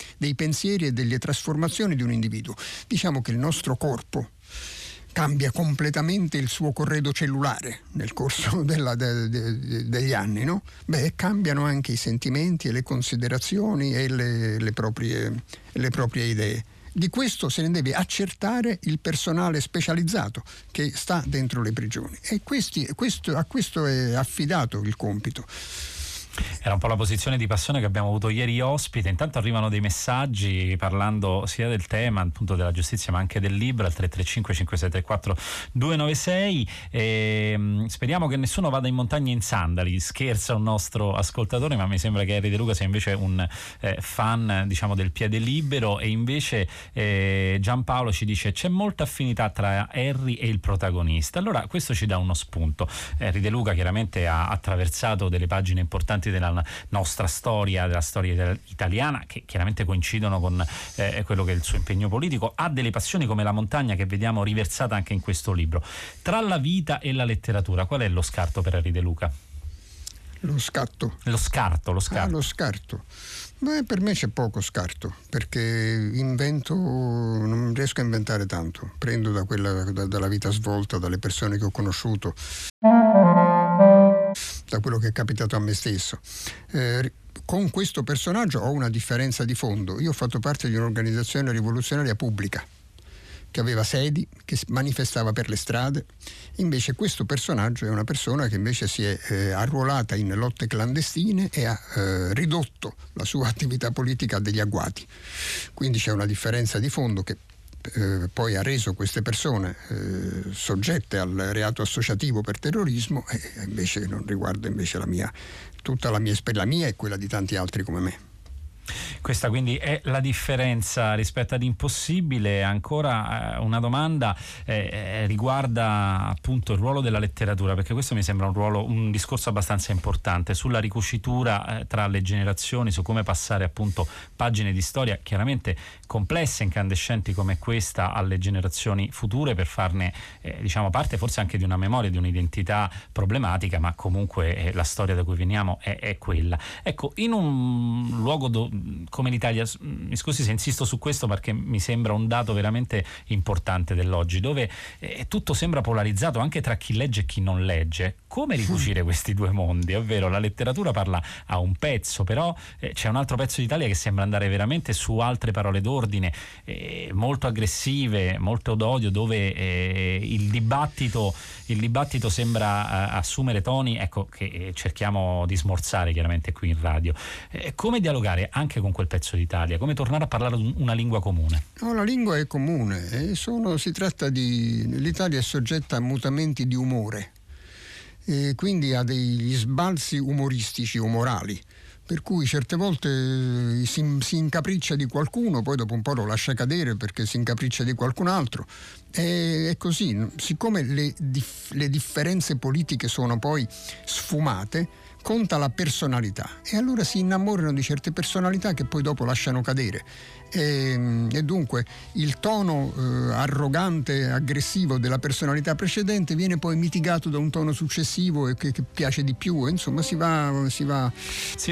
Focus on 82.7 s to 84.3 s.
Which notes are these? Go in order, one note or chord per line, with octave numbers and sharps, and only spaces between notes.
A3
A#3
A3
G3
F3
F3
G3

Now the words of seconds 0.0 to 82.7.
dei pensieri e delle trasformazioni di un individuo. Diciamo che il nostro corpo, cambia completamente il suo corredo cellulare nel corso della, de, de, degli anni, no? Beh, cambiano anche i sentimenti e le considerazioni e le, le, proprie, le proprie idee. Di questo se ne deve accertare il personale specializzato che sta dentro le prigioni e questi, questo, a questo è affidato il compito. Era un po' la posizione di passione che abbiamo avuto ieri ospite. Intanto arrivano dei messaggi parlando sia del tema appunto della giustizia ma anche del libro al 335 5634 296. E, speriamo che nessuno vada in montagna in sandali. Scherza un nostro ascoltatore, ma mi sembra che Harry De Luca sia invece un eh, fan diciamo del piede libero e invece eh, Giampaolo ci dice c'è molta affinità tra Harry e il protagonista. Allora questo ci dà uno spunto. Harry De Luca chiaramente ha attraversato delle pagine importanti della nostra storia, della storia italiana, che chiaramente coincidono con eh, quello che è il suo impegno politico, ha delle passioni come la montagna che vediamo riversata anche in questo libro. Tra la vita e la letteratura, qual è lo scarto per Henri De Luca? Lo scatto. Lo scarto, lo scarto. Ah, lo scarto. Beh, per me c'è poco scarto, perché invento, non riesco a inventare tanto. Prendo da quella, da, dalla vita svolta, dalle persone che ho conosciuto,